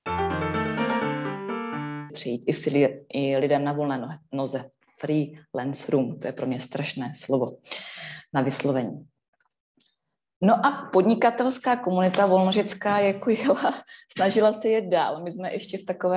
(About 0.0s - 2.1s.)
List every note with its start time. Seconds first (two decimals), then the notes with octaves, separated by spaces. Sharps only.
0.06 F2 A4 A5
0.18 G4 G5
0.30 D#3 C4 C5
0.41 A4
0.54 A3 A4
0.66 A4
0.77 A#3 C4 A#4
0.89 A#3 A#4
1.01 D3 A4
1.25 G3 G4
1.49 A#3 A4
1.73 D3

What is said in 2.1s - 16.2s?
přijít, i, free, i lidem na volné noze. Freelance room, to je pro mě strašné slovo na vyslovení. No a podnikatelská komunita volnožická jako jela, snažila se je dál. My jsme ještě v takové